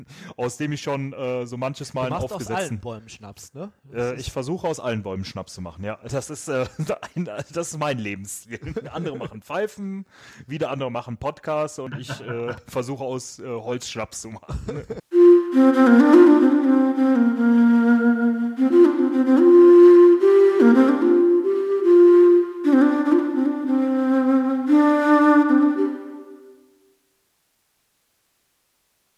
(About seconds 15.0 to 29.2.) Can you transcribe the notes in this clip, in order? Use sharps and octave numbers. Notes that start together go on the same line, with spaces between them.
F4
C4
C4
A#3
D4
F4
D4
C4
D4
C4
C4
A#3
A#3
C4
F4
D4
C4
C4
C4
F4
G4
A#3
C4
D4
F4
G4
F4
D4
C4
D4
D4
F4
D4
C4
D4
C4
D4
C4
D4
G4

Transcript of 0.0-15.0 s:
aus dem ich schon äh, so manches Mal Du machst aus allen Bäumen Schnaps, ne? Äh, ich versuche aus allen Bäumen Schnaps zu machen, ja. Das ist, äh, ein, das ist mein Lebensstil. Andere machen Pfeifen, wieder andere machen Podcasts und ich äh, versuche aus äh, Holz Schnaps zu machen.